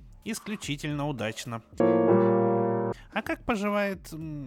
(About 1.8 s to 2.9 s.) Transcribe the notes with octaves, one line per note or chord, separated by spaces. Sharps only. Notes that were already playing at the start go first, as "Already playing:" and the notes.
Already playing: A2 F3 A#3 C#5
A#2 G3 A#3